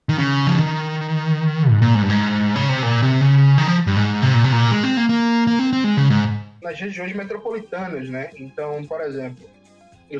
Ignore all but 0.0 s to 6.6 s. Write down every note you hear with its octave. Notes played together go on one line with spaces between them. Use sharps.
D#3
C#3
F3
D#3
G#2
A#2
G#2
G2
G#2
C#3
C3
A#2
C3
C#3
D#3
F3
G2
G#2
C3
A#2
C3
A#2
G#3
C4
A#3
A#3
A#3
C4
C4
G#3
C#3
G#2